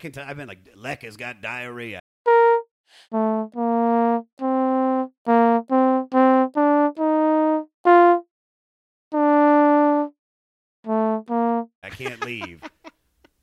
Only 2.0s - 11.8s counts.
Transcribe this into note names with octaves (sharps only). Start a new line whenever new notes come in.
A#4
A3
A#3
C4
A#3
C4
C4
D4
D#4
F4
D4
A3
A#3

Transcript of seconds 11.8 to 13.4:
I can't leave.